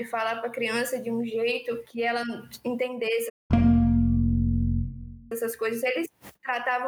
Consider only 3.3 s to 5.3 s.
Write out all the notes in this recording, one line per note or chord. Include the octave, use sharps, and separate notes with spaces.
F1 A#3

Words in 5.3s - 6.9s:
essas coisas. Eles tratavam